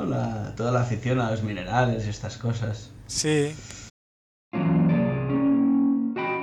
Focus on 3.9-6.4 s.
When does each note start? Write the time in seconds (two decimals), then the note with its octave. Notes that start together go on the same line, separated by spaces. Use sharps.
4.53 E3 F#3 A#3 C#4 F4
4.89 C2 G#4 D5
5.30 A#3 C#4
6.16 F#4 D#5 G5 B5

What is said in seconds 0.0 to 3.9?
La, toda la afición a los minerales y estas cosas. Sí,